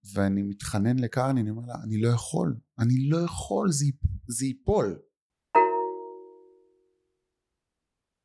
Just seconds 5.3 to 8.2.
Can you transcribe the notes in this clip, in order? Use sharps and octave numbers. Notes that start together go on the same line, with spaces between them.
E4 F#4 A#4 C#5 E5 A#5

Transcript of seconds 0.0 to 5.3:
ואני מתחנן לקרני אני אומר לה אני לא יכול אני לא יכול זה, זה ייפול